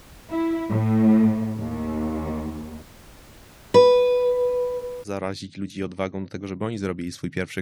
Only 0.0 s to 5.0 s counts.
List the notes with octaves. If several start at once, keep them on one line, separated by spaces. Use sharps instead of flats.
E4
A2
D#2
B4